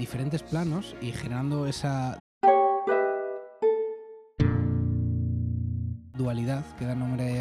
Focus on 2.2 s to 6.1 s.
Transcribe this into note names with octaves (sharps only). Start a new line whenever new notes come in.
G4 C#5
G4 B4 D#5 E5
A4
F2 A#2 D3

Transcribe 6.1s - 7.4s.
dualidad que da nombre